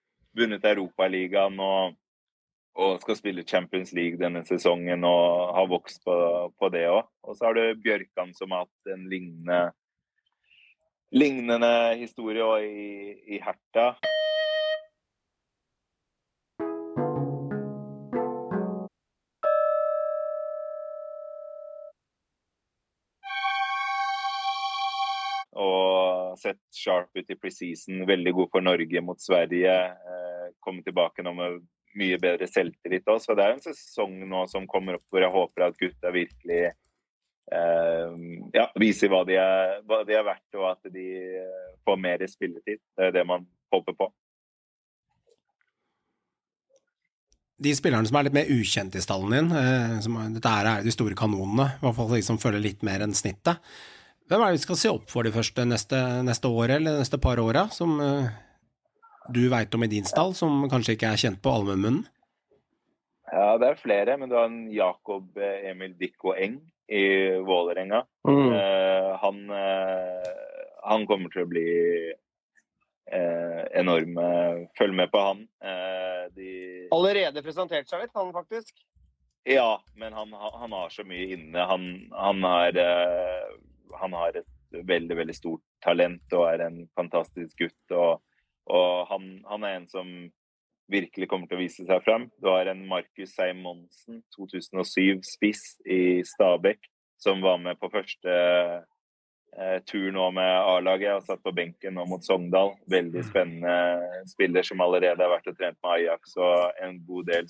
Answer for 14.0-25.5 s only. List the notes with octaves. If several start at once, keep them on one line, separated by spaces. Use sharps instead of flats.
D#5
E4 G#4
D3 B3 F4 A4
C#3
G#3
B3 F4 A4
F#3 G#3
D5 D#5 E6
G5 C#6